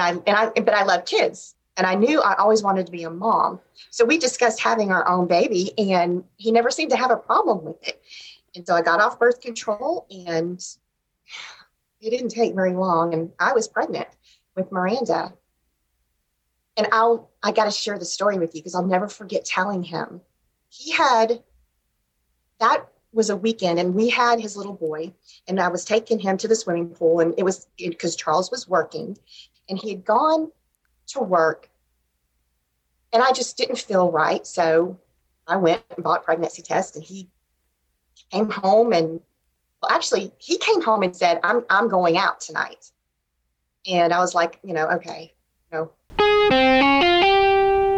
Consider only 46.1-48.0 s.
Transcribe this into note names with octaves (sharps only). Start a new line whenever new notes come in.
G#4
C4
C#4
F4
G4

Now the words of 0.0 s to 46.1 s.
I and I but I love kids. And I knew I always wanted to be a mom. So we discussed having our own baby and he never seemed to have a problem with it. And so I got off birth control and it didn't take very long and I was pregnant with Miranda. And I'll I got to share the story with you because I'll never forget telling him. He had that was a weekend and we had his little boy and I was taking him to the swimming pool and it was because Charles was working and he had gone to work and I just didn't feel right. So I went and bought pregnancy test and he came home and well, actually he came home and said, I'm, I'm going out tonight. And I was like, you know, okay, you know,